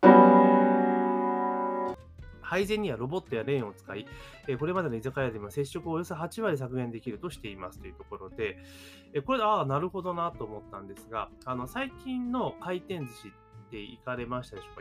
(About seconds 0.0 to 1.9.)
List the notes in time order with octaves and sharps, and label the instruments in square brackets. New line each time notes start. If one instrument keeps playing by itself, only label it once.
[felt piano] F#3 G3 B3 C#4 F#4